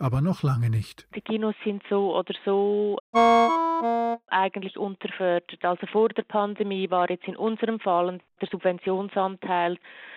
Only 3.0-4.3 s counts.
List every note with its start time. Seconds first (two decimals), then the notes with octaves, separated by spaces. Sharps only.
3.15 A#3 C#6
3.48 E4
3.81 A#3